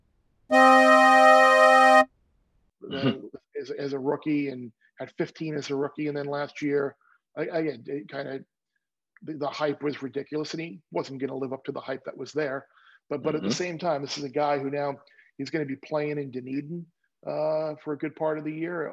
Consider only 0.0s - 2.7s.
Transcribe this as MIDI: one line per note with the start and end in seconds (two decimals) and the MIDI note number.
0.52 2.01 60
0.52 2.01 75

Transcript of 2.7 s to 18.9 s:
uh, as, as a rookie, and had 15 as a rookie, and then last year, I, again, it kind of the, the hype was ridiculous, and he wasn't going to live up to the hype that was there. But but at the Mhm. same time, this is a guy who now he's going to be playing in Dunedin uh, for a good part of the year.